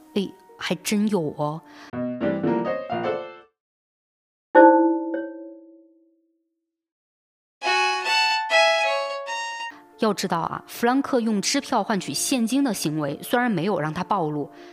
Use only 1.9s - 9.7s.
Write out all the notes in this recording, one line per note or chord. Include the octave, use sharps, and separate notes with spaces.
B2
G2 E3 G3 C4 D4 G4
D3 E3 F3 G3 A#3
C5 C#5 D#5
A#1 F5
A4 C5 D5 F#5
D#4 E4 G#4 C5 D5 A5
C#5
F#4 G#5
F#5 A5
E5 G#5
C#5
A#5